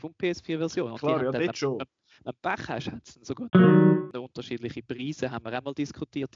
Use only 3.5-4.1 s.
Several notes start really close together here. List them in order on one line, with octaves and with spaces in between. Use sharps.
F#3 A#3 D#3 G3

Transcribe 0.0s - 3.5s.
und PS4-Versionen. Klar, ja, das schon wenn du Pech hast, hat es sogar